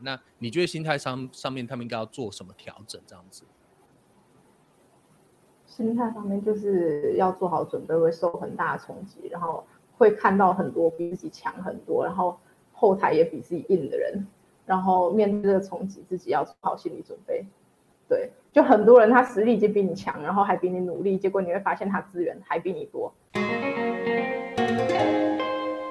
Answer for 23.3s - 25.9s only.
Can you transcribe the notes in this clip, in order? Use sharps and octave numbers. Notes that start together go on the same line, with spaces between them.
F#3 G#3
A#3
C#4
A#3
A#3
C4
A#3 F#4
A#3
C4
F4
F#4
D#4 G#4
C5